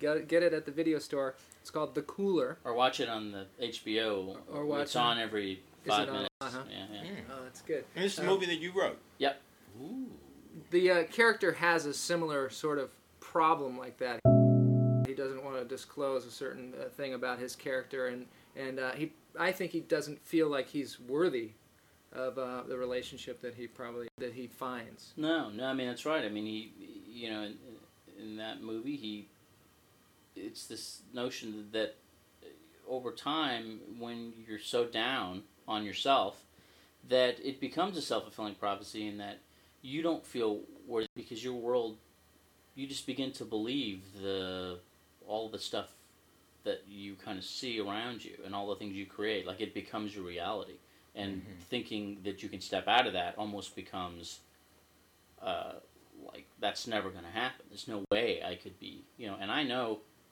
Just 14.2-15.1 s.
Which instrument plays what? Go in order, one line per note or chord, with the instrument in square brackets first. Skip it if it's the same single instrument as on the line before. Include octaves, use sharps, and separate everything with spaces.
[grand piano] B2 G#3 C#4 E5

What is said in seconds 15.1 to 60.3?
He doesn't want to disclose a certain uh, thing about his character, and and uh, he, I think he doesn't feel like he's worthy of uh, the relationship that he probably that he finds. No, no. I mean that's right. I mean he, you know, in, in that movie he, it's this notion that uh, over time when you're so down on yourself that it becomes a self fulfilling prophecy and that you don't feel worthy because your world, you just begin to believe the all the stuff that you kind of see around you and all the things you create like it becomes your reality and Mhm. thinking that you can step out of that almost becomes uh, like that's never going to happen there's no way i could be you know and i know